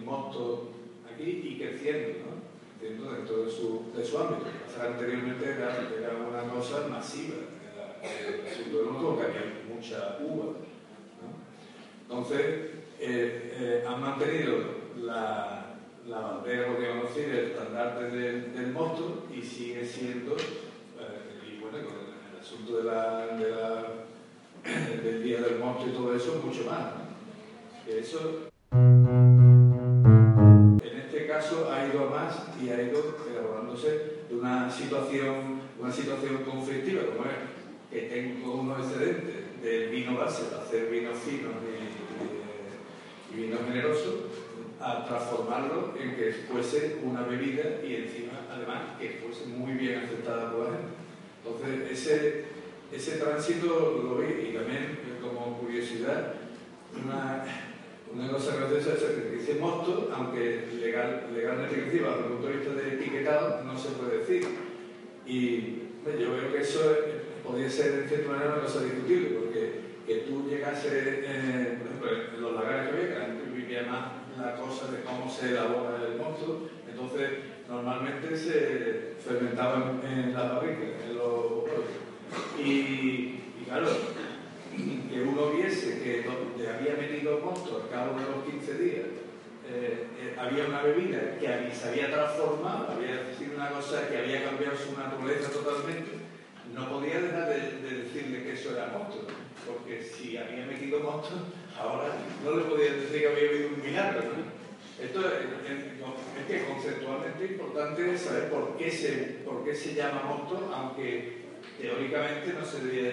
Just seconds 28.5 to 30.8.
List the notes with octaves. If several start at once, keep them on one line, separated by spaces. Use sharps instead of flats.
B2
B2
B2
B2
A2
G#2